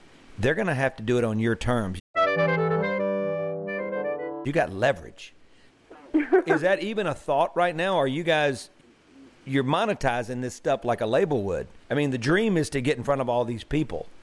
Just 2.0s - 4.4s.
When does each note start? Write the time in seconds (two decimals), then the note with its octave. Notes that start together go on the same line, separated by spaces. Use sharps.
2.16 G2 E5
2.26 D5
2.36 E3 D5
2.46 C5
2.56 G2 A4
2.70 A4
2.76 G3
2.83 C5
2.96 G2 D5
3.16 E3
3.36 G2
3.57 G3
3.66 D5
3.76 E2 C5
3.90 C5
3.96 D3
4.04 D5
4.16 E4 B4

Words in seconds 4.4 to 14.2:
You got leverage. is that even a thought right now? Are you guys you're monetizing this stuff like a label would? I mean, the dream is to get in front of all these people